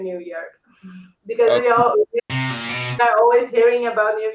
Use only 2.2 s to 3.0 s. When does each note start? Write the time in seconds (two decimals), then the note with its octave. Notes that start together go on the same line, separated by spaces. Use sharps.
2.30 C3
2.50 A#2
2.69 B2